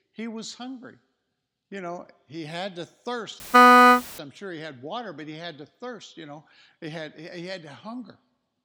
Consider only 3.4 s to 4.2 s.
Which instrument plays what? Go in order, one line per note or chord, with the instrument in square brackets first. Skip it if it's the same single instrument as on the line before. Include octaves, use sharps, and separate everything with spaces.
[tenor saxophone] B3